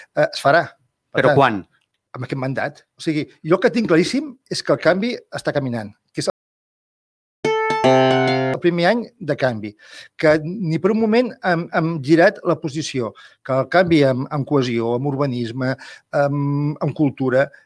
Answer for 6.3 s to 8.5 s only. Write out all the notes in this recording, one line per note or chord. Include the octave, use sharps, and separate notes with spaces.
A4
A5
C3
F#5
F5